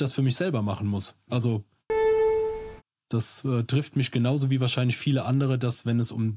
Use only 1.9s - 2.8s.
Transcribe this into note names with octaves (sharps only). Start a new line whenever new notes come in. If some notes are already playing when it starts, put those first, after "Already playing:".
Already playing: A4